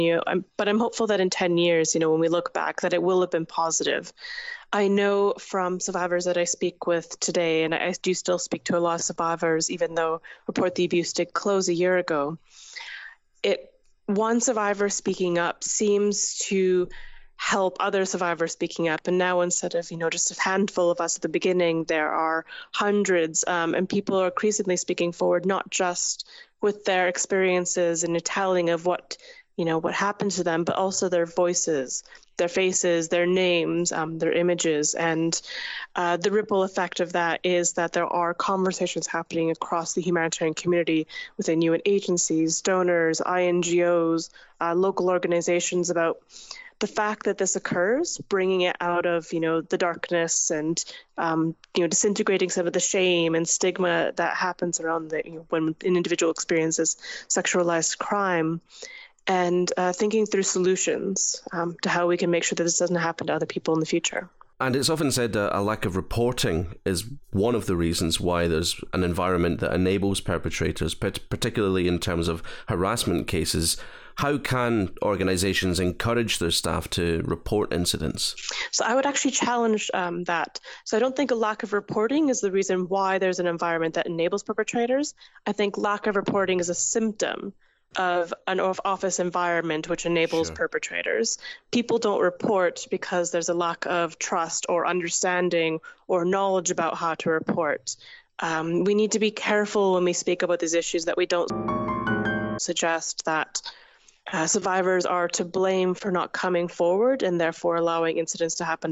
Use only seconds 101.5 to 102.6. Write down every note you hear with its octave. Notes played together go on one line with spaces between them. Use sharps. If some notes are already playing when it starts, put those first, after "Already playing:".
Already playing: B1 A2 F3 G#3 D6
B1 C#6
C6
A2 F3 G#3 F#6
G6